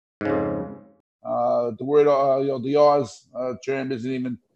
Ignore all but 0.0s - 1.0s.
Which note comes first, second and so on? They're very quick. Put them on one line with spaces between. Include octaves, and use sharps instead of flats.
G#2 C#3 F2